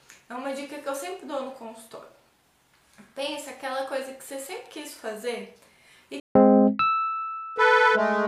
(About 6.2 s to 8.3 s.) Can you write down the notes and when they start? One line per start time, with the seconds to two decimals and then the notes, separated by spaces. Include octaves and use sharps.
6.35 G#3 C4
6.79 E6
7.58 A4 B4
7.95 G#3 A3